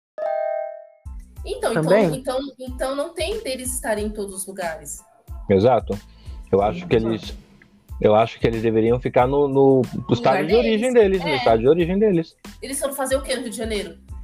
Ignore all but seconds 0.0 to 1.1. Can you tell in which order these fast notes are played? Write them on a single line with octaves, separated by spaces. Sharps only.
D#5 E5 G5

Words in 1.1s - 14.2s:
Então, então, Também. então, então não tem deles estarem em todos os lugares. Exato. Eu acho que eles. Eu acho que eles deveriam ficar no, no, no estado de origem deles. No É. estado de origem deles. Eles foram fazer o quê no Rio de Janeiro?